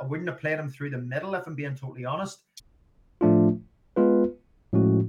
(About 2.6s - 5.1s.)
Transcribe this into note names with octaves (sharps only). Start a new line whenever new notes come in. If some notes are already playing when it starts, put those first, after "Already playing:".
A2 F3 A3 D4 F4
G#3 B3 F4 B4
A2 F3 G#3 C#4 F#4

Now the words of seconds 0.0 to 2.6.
I wouldn't have played him through the middle if I'm being totally honest.